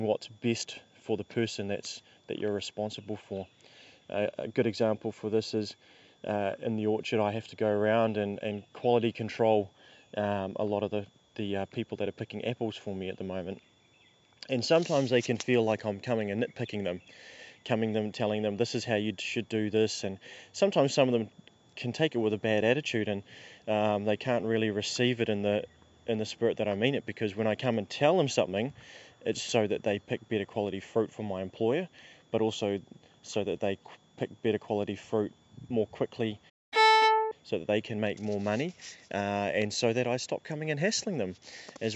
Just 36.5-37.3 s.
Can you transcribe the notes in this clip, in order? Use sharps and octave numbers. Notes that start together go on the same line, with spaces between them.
A4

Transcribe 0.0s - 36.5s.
what's best for the person that's that you're responsible for. Uh, a good example for this is uh, in the orchard. I have to go around and, and quality control um, a lot of the the uh, people that are picking apples for me at the moment. And sometimes they can feel like I'm coming and nitpicking them, coming them, telling them this is how you should do this. And sometimes some of them can take it with a bad attitude and um, they can't really receive it in the in the spirit that I mean it because when I come and tell them something, it's so that they pick better quality fruit from my employer, but also so that they pick better quality fruit more quickly